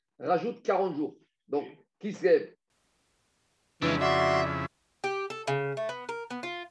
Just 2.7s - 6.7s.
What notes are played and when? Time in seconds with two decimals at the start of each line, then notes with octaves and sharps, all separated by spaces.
3.82 F2 C#3 E3 G#3 D4 E4
4.01 F#4 D5 E5 C6
5.04 G4
5.30 A4
5.47 C#3
5.77 A3
5.89 B3
6.09 A#4
6.30 B3
6.43 F4